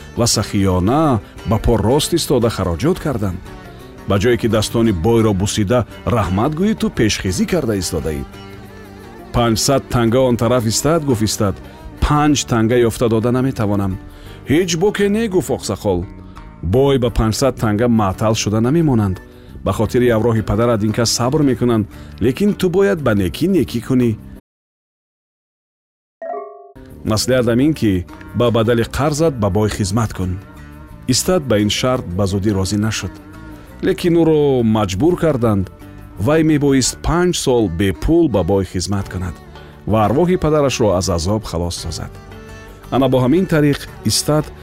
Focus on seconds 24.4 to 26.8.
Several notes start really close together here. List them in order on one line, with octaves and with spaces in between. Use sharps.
E5 D5 F5 G#4 G4